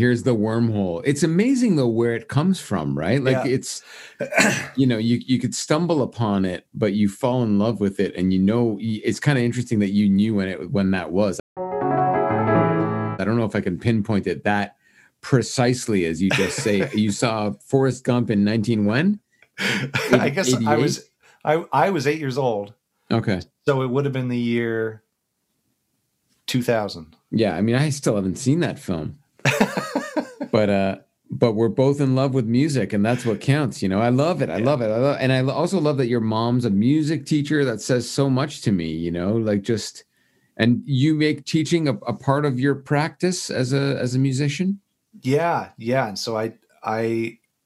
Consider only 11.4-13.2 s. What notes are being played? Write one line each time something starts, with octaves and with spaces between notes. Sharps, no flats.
F#3
G#4
C#3 F#4
E4
F#4
F#3
E4 G#4
A2 G#4
A4
E4 G#4
E3
A2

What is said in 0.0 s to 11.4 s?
here's the wormhole. It's amazing though where it comes from, right? Like Yeah. it's, you know, you you could stumble upon it, but you fall in love with it, and you know it's kind of interesting that you knew when it when that was.